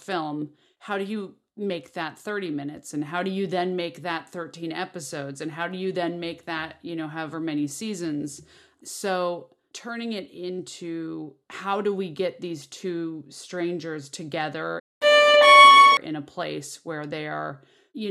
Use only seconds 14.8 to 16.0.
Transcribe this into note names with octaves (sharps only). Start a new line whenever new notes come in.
D5
C#6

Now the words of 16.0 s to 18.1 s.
in a place where they are, you